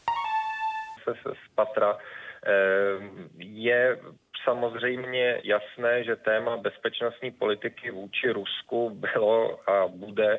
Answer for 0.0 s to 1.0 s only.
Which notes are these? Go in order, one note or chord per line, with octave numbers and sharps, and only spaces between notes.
A#5
C#6
A5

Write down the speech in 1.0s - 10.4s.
se z patra. Je samozřejmě jasné, že téma bezpečnostní politiky vůči Rusku bylo a bude